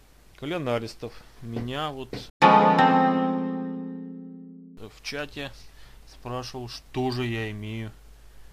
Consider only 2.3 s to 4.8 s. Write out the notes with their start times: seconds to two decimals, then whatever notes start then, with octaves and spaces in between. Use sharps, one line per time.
2.42 F3 G#3 A3 B3 C#4
2.79 C4